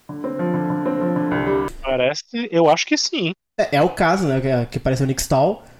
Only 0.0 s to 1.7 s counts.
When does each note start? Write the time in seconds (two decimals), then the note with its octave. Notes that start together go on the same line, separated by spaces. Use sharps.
0.09 D3
0.24 C4
0.39 F3
0.54 D3
0.70 D3
0.85 C4
1.01 F3
1.16 D3
1.31 C2
1.47 G3